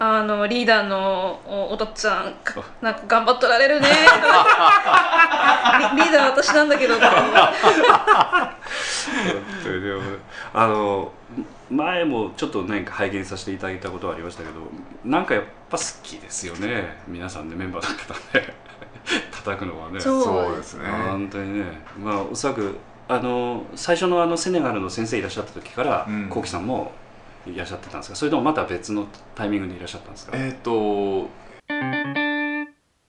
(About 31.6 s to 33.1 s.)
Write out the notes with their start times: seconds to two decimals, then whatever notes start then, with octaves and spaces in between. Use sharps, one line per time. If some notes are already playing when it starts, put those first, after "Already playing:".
31.70 D4
31.81 C3
31.93 D4
32.04 C#3
32.16 D4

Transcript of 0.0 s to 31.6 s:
あのリーダーのおおとっちゃんかなんか頑張っとられるね。とかリリーダー私なんだけどあの前もちょっとなんか拝見させていただいたことはありましたけどなんかやっぱ好きですよね。皆さんでメンバーね。叩くのはね。そうですね。本当にね。まあおそらくあの最初のあのセネガルの先生いらっしゃった時からうん。こうきさんもいらっしゃってたんですか？それともまた別のタイミングでいらっしゃったんですか、えっ、と